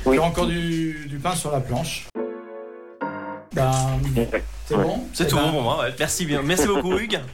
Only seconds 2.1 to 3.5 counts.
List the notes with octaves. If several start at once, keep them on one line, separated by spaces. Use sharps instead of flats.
A3 B3 F4 A4 C#5
G#1 G2 C5 A#5 F6